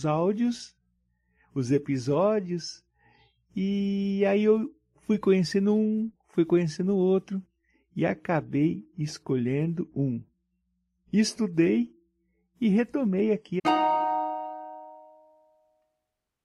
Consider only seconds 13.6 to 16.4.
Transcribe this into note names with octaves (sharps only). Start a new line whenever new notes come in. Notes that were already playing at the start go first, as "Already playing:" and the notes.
D#4 F#5 A#5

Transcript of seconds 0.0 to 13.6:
áudios, os episódios, e aí eu fui conhecendo um, fui conhecendo outro e acabei escolhendo um. Estudei e retomei aqui